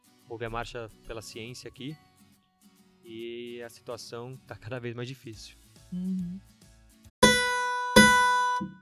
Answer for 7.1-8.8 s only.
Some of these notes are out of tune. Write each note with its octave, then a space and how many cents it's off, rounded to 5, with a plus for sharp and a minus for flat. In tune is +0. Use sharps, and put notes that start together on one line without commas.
B4 +0
B4 +5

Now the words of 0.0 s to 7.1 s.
houve a marcha pela ciência aqui e a situação está cada vez mais difícil. Uhum.